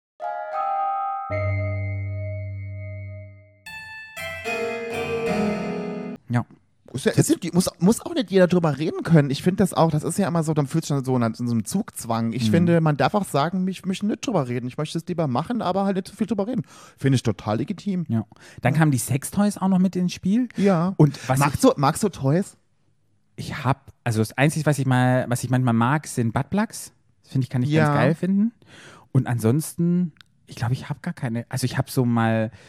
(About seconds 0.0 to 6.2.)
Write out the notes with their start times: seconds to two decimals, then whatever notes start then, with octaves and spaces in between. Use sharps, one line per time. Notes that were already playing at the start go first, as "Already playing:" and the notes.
0.20 D#5 F5 G#5
0.52 F#5 G5 D#6 E6
1.30 G2 D#5 C7 C#7
3.66 A5
4.17 E5 G5 C6
4.45 A3 A#3 C#4 G#4
4.91 C2 A#2 D3 G5 D6
5.26 D2 G#2 B2 F3 F#3 G#3